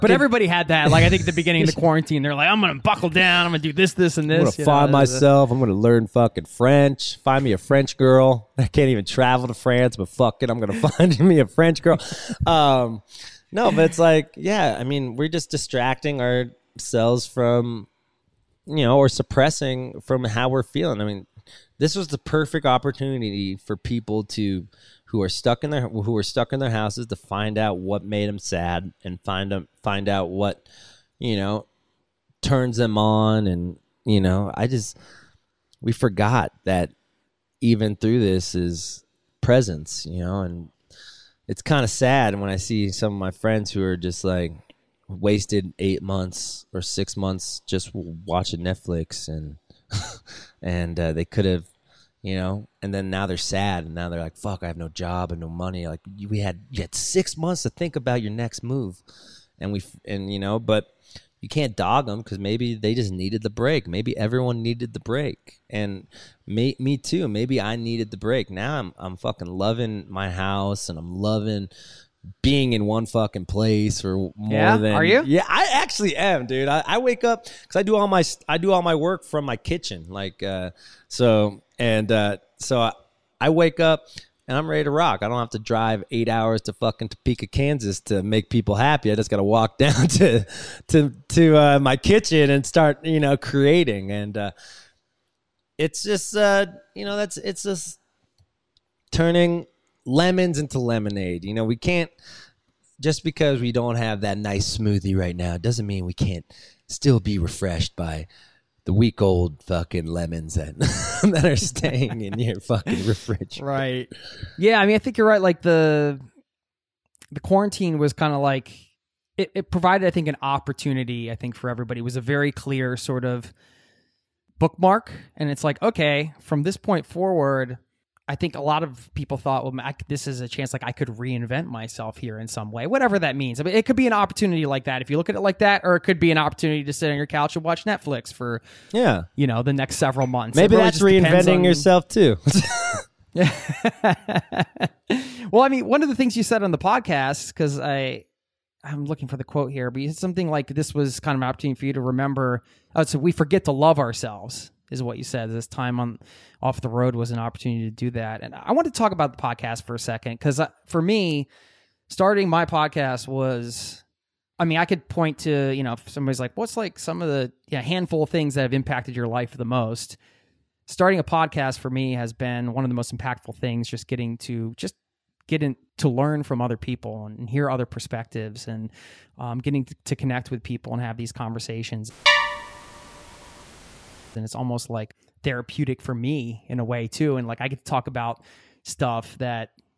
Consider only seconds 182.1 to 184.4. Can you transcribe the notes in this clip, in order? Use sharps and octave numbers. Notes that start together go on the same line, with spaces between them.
D5 A#5 B5 C#6 D6